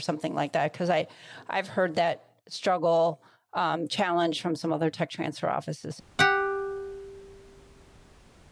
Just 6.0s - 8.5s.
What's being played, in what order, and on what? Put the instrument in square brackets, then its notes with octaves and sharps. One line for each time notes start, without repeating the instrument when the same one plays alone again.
[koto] G4 F#5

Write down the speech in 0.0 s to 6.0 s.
something like that. Because I I've heard that struggle um, challenge from some other tech transfer offices